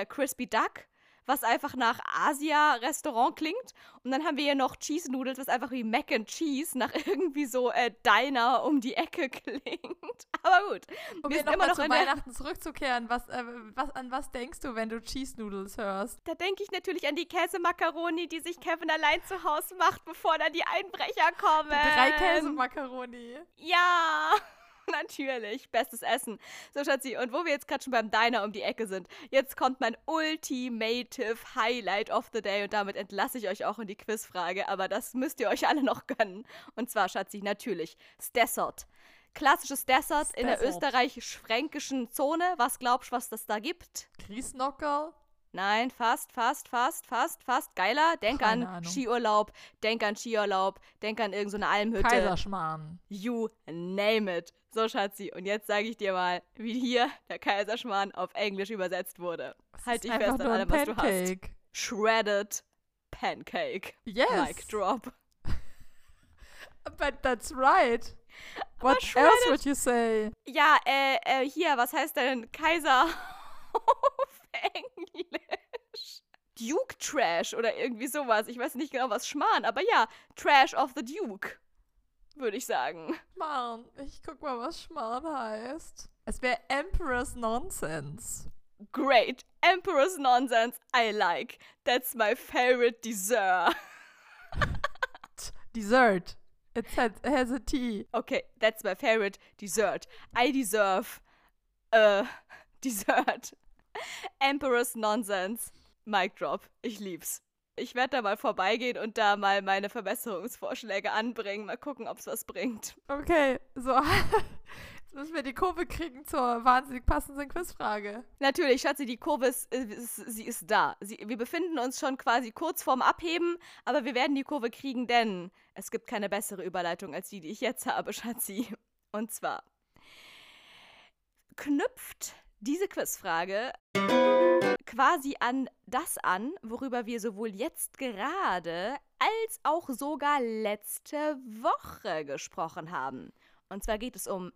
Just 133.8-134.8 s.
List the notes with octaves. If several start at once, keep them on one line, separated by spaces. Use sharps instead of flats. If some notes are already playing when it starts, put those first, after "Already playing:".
G3
B3 E4 B4 C5
G#4
F4
G3 D4 F#4 B4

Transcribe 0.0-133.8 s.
Crispy Duck, was einfach nach Asia-Restaurant klingt. Und dann haben wir hier noch Cheese Noodles, was einfach wie Mac and Cheese nach irgendwie so äh, Diner um die Ecke klingt. Aber gut. Um wir jetzt immer nochmal noch zu Weihnachten zurückzukehren, was, äh, was, an was denkst du, wenn du Cheese Noodles hörst? Da denke ich natürlich an die Käsemakaroni, die sich Kevin allein zu Hause macht, bevor dann die Einbrecher kommen. Drei Käsemakaroni. Ja, natürlich. Bestes Essen. So, Schatzi, und wo wir jetzt gerade schon beim Diner um die Ecke sind, jetzt kommt mein ultimative Highlight of the Day und damit entlasse ich euch auch in die Quizfrage, aber das müsst ihr euch alle noch gönnen. Und zwar, Schatzi, natürlich Stessert. Klassisches Dessert in der österreichisch-fränkischen Zone. Was glaubst du, was das da gibt? Grießnockerl? Nein, fast, fast, fast, fast, fast. Geiler. Denk Keine an Ahnung. Skiurlaub, denk an Skiurlaub, denk an irgendeine so Almhütte. Kaiserschmarrn. You name it. So, Schatzi, und jetzt sage ich dir mal, wie hier der Kaiserschmarrn auf Englisch übersetzt wurde. Halt dich fest an allem, was du hast. Shredded Pancake. Yes. Mic drop. But that's right. What else would you say? Ja, äh, äh, hier, was heißt denn Kaiser auf Englisch? Duke Trash oder irgendwie sowas. Ich weiß nicht genau, was Schmarrn, aber ja, Trash of the Duke, würde ich sagen. Schmarrn. Ich guck mal, was Schmarrn heißt. Es wäre Emperor's Nonsense. Great. Emperor's Nonsense, I like. That's my favorite dessert. Dessert. It has, it has a T. Okay, that's my favorite dessert. I deserve a dessert. Emperor's Nonsense. Mic drop. Ich lieb's. Ich werde da mal vorbeigehen und da mal meine Verbesserungsvorschläge anbringen. Mal gucken, ob's was bringt. Okay, so. Jetzt müssen wir die Kurve kriegen zur wahnsinnig passenden Quizfrage. Natürlich, Schatzi, die Kurve ist, ist, sie ist da. Sie, wir befinden uns schon quasi kurz vorm Abheben, aber wir werden die Kurve kriegen, denn es gibt keine bessere Überleitung als die, die ich jetzt habe, Schatzi. Und zwar knüpft diese Quizfrage